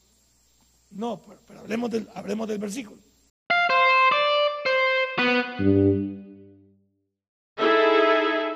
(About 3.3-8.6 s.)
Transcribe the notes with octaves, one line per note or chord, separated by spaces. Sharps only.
F5
C5
D5
C5
B3
G2
D#4 E4 G#4 A4 E5